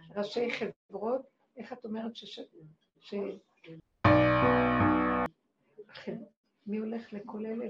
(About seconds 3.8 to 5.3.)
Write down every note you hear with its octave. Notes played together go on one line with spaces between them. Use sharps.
B1 D5
B2
B1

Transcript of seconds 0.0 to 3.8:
ראשי חברות, איך את אומרת ש...